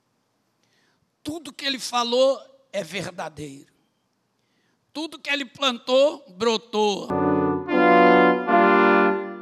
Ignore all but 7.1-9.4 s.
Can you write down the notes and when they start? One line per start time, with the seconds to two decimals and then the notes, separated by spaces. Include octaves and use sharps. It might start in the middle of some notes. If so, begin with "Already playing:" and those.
Already playing: F#2 D3 F#3 B3 D4
7.69 F#3 B3 D4 F4
8.48 G3 A#3 D4 F4